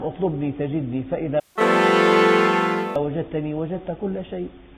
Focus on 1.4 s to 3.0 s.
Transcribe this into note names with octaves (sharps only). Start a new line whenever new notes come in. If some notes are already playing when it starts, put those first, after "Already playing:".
F3 G3 A3 B3 F4 A4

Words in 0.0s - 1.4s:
اطلبني تجدني فإذا